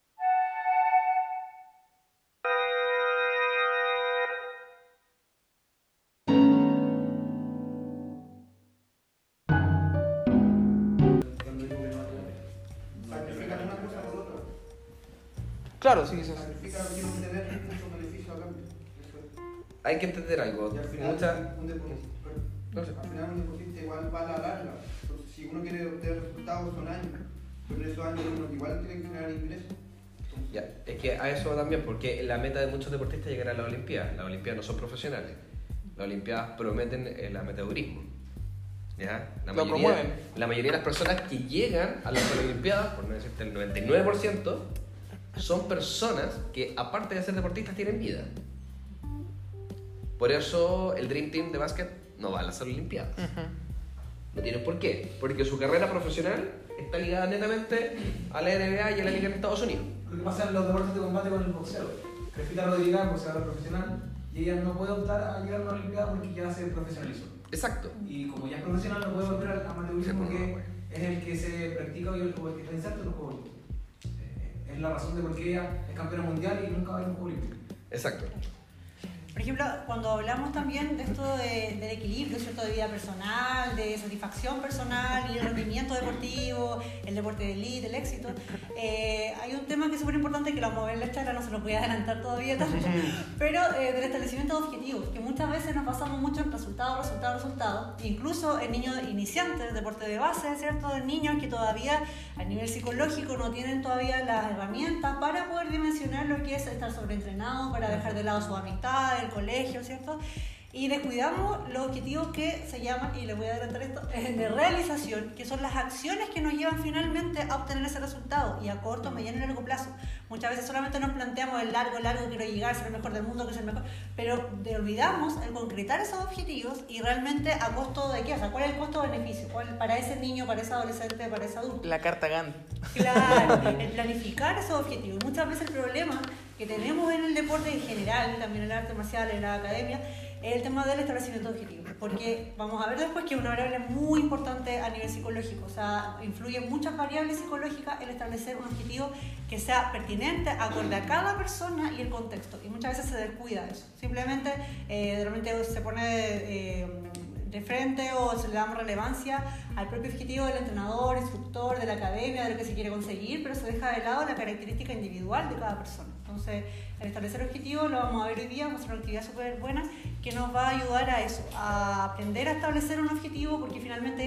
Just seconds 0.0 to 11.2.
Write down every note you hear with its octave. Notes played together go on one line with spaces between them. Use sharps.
F#5 A5
B4 F5 G5 D#6 A#6
G2 D#3 A3 B3 C#4 A#5
F#2 D3 D#3 G#5 F#6
D5
G#1 C#2 B3
D3 G#3 B3 C#4 F#4 G4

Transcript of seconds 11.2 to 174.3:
cuando digo que no vale la pena. Sacrificar una cosa por otra. Claro, sí, sí. quiero tener muchos Hay que entender algo. Y al final, Mucha- un deportista, No sé. al final un deportista igual va a la larga. Entonces, si uno quiere obtener resultados son años, pero en esos años uno igual tiene que generar ingresos. Entonces, Ya, es que a eso también, porque la meta de muchos deportistas es llegar a la Olimpiada. Las Olimpiadas no son profesionales. Las Olimpiadas prometen el amateurismo. ¿Ya? La Lo mayoría, promueven. La mayoría de las personas que llegan a las Olimpiadas, por no decirte el 99%, son personas que, aparte de ser deportistas, tienen vida. Por eso el Dream Team de básquet no va a las Olimpiadas. No tienen por qué. Porque su carrera profesional está ligada netamente a la NBA y a la Liga en Estados Unidos. Lo que pasa en los deportes de combate con el boxeo. Crefita Rodríguez, boxeadora profesional, y ella no puede optar a llegar a una Olimpiada porque ya se profesionalizó. Exacto. Y como ya es profesional, no puede volver al amateurismo Sí, pues, que no, pues. es el que se practica hoy o el que está inserto en los Juegos Olímpicos. Eh, Es la razón de por qué ella es campeona mundial y nunca va a ir a un Juego Olímpico. Exacto. Por ejemplo, cuando hablamos también de esto de- del equilibrio, ¿cierto? De vida personal, de satisfacción personal y el rendimiento deportivo, el deporte de elite, el éxito, eh, hay un tema que es súper importante que lo vamos a ver en la charla, no se lo voy a adelantar todavía tanto, pero eh, del establecimiento de objetivos, que muchas veces nos basamos mucho en resultados, resultados, resultados, incluso en niños iniciantes, deporte de base, ¿cierto? En niños que todavía a nivel psicológico no tienen todavía las herramientas para poder dimensionar lo que es estar sobreentrenado, para dejar de lado sus amistades, el colegio, ¿cierto? Y descuidamos los objetivos que se llaman, y les voy a adelantar esto, de realización, que son las acciones que nos llevan finalmente a obtener ese resultado, y a corto, mediano y largo plazo. Muchas veces solamente nos planteamos el largo, largo, quiero llegar, ser el mejor del mundo, que es el mejor, pero de- olvidamos el concretar esos objetivos y realmente a costo de qué, o sea, cuál es el costo-beneficio, cuál para ese niño, para ese adolescente, para ese adulto. La carta Gantt. Claro, el planificar esos objetivos. Muchas veces el problema que tenemos en el deporte en general, también en el arte marcial, en la academia, es el tema del establecimiento de objetivos. Porque vamos a ver después que es una variable muy importante a nivel psicológico. O sea, influyen muchas variables psicológicas el establecer un objetivo que sea pertinente, acorde a cada persona y el contexto. Y muchas veces se descuida eso. Simplemente, eh, de repente se pone... eh, de frente o se le damos relevancia al propio objetivo del entrenador, instructor, de la academia, de lo que se quiere conseguir, pero se deja de lado la característica individual de cada persona. Entonces, el establecer objetivos lo vamos a ver hoy día, vamos a hacer una actividad súper buena que nos va a ayudar a eso, a aprender a establecer un objetivo, porque finalmente